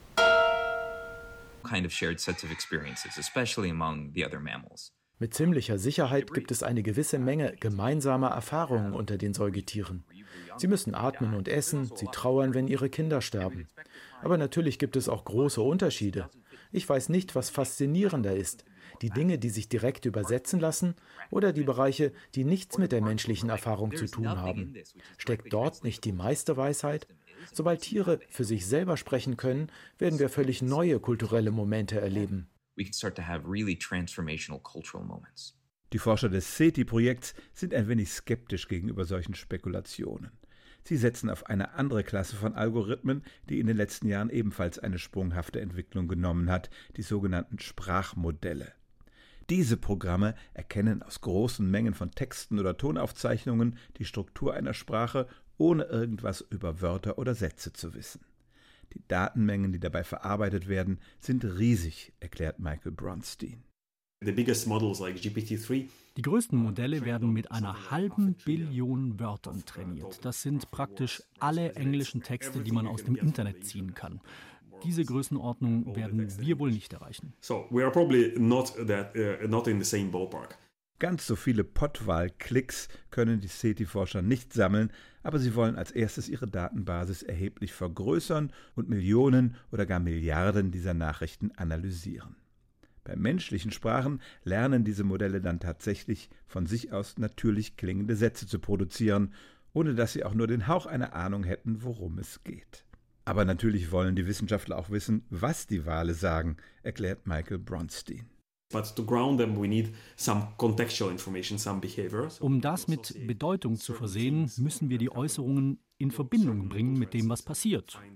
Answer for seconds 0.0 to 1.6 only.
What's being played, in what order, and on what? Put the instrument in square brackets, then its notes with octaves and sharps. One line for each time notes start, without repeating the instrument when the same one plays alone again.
[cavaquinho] A#4 E5 F5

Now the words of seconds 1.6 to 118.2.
kind of shared sets of experiences, especially among the other mammals. Mit ziemlicher Sicherheit gibt es eine gewisse Menge gemeinsamer Erfahrungen unter den Säugetieren. Sie müssen atmen und essen, sie trauern, wenn ihre Kinder sterben. Aber natürlich gibt es auch große Unterschiede. Ich weiß nicht, was faszinierender ist. Die Dinge, die sich direkt übersetzen lassen oder die Bereiche, die nichts mit der menschlichen Erfahrung zu tun haben. Steckt dort nicht die meiste Weisheit? Sobald Tiere für sich selber sprechen können, werden wir völlig neue kulturelle Momente erleben we can start to have really transformational cultural moments. Die Forscher des SETI-Projekts sind ein wenig skeptisch gegenüber solchen Spekulationen. Sie setzen auf eine andere Klasse von Algorithmen, die in den letzten Jahren ebenfalls eine sprunghafte Entwicklung genommen hat, die sogenannten Sprachmodelle. Diese Programme erkennen aus großen Mengen von Texten oder Tonaufzeichnungen die Struktur einer Sprache, ohne irgendwas über Wörter oder Sätze zu wissen. Die Datenmengen, die dabei verarbeitet werden, sind riesig, erklärt Michael Bronstein. Die größten Modelle werden mit einer halben Billion Wörtern trainiert. Das sind praktisch alle englischen Texte, die man aus dem Internet ziehen kann. Diese Größenordnung werden wir wohl nicht erreichen. So we are probably not that uh, not in the same ballpark. Ganz so viele Pottwahl-Klicks können die SETI-Forscher nicht sammeln, aber sie wollen als erstes ihre Datenbasis erheblich vergrößern und Millionen oder gar Milliarden dieser Nachrichten analysieren. Bei menschlichen Sprachen lernen diese Modelle dann tatsächlich von sich aus natürlich klingende Sätze zu produzieren, ohne dass sie auch nur den Hauch einer Ahnung hätten, worum es geht. Aber natürlich wollen die Wissenschaftler auch wissen, was die Wale sagen, erklärt Michael Bronstein. Um das mit Bedeutung zu versehen, müssen wir die Äußerungen in Verbindung bringen mit dem, was passiert.